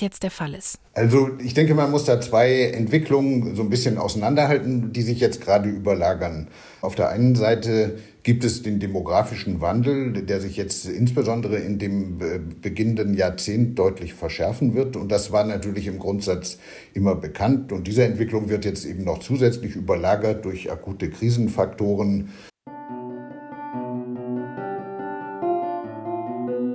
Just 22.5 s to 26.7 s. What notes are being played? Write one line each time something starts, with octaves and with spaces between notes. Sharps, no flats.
D4
B2
D4
D4
D4
B2
B2
B2
D4
G3
G3
D4
G3
F4
D4
A2
F4
B2
B3